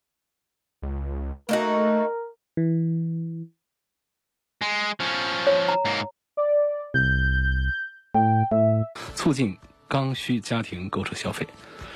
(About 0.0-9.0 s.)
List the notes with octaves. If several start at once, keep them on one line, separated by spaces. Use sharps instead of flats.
C#2
A3 A#3 D#4 F#4 A#4
E3
G#3
F3 C#4
C#5
A#5
G#2 A#3
D5
C2 G6
A2 G5
A2 E5